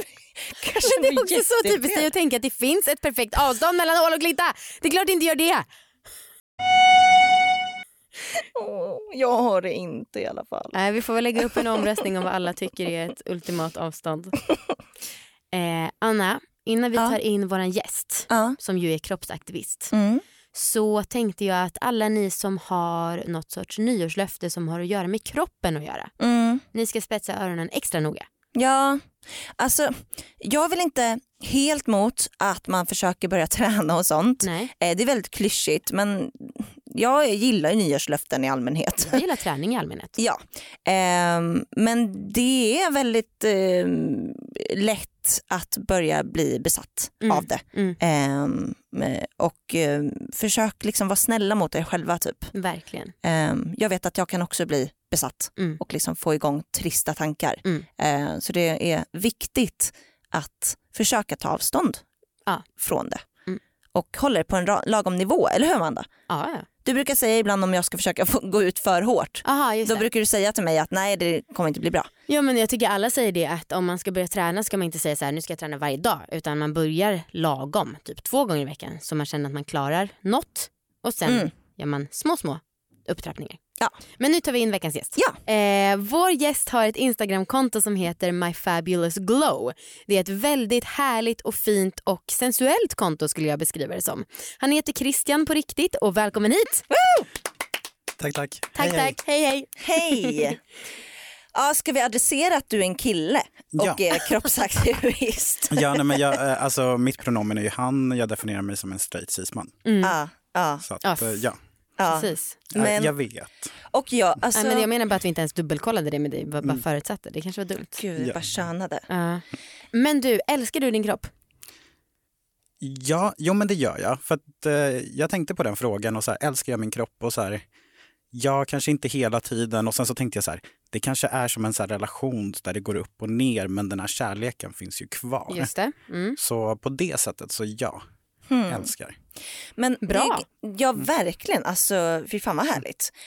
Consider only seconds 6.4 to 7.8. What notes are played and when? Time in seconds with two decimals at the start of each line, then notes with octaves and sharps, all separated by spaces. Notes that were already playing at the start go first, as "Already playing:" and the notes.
6.62 F#5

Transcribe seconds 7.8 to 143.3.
Åh, Jag har det inte i alla fall. Nej, vi får väl lägga upp en omröstning om vad alla tycker är ett ultimat avstånd. Eh, Anna, innan vi Ja. tar in våran gäst Ja. som ju är kroppsaktivist Mm. så tänkte jag att alla ni som har något sorts nyårslöfte som har att göra med kroppen att göra. Mm. Ni ska spetsa öronen extra noga. Ja, alltså jag vill inte helt mot att man försöker börja träna och sånt. Nej, Eh, Det är väldigt klyschigt men jag gillar ju nyårslöften i allmänhet. jag gillar träning i allmänhet. Ja, ehm, men det är väldigt ehm, lätt att börja bli besatt Mm, av det. mm. Ehm, eh, och ehm, försök liksom vara snälla mot er själva typ. Verkligen. Ehm, jag vet att jag kan också bli besatt Mm. och liksom få igång trista tankar. Mm. Så det är viktigt att försöka ta avstånd Ja. från det. Mm. Och hålla det på en lagom nivå, eller hur Amanda? Ja, ja. Du brukar säga ibland om jag ska försöka gå ut för hårt. Aha, just Då det. brukar du säga till mig att nej det kommer inte bli bra. Ja men jag tycker alla säger det att om man ska börja träna ska man inte säga så här nu ska jag träna varje dag utan man börjar lagom, typ två gånger i veckan så man känner att man klarar något och sen Mm. gör man små små upptrappningar. Ja. Men nu tar vi in veckans gäst. Ja. Eh, vår gäst har ett Instagramkonto som heter My Fabulous Glow. Det är ett väldigt härligt och fint och sensuellt konto skulle jag beskriva det som. Han heter Christian på riktigt och välkommen hit. Tack, tack. Tack, Hej, hej. tack. Hej, hej. Hej! ja, ska vi adressera att du är en kille och Ja. är kroppsaktivist? Ja, nej, men jag, eh, alltså, mitt pronomen är ju han, jag definierar mig som en straight cisman. Ja, ja, Så att, Mm. Ja, eh, ja. Precis. Men- jag vet. Och jag, alltså, Nej, men jag menar bara att vi inte ens dubbelkollade det med dig, bara, bara förutsatte. Det kanske var dumt. gud Ja. bara könade. Ja. Men du, älskar du din kropp? Ja, jo men det gör jag. För att, eh, jag tänkte på den frågan och så här, älskar jag min kropp? Och så här, ja, kanske inte hela tiden. Och sen så tänkte jag så här, det kanske är som en så här relation där det går upp och ner men den här kärleken finns ju kvar. Just det. Mm. Så på det sättet så ja, Hmm. älskar. Men Bra. Det, ja verkligen, alltså fy fan vad härligt.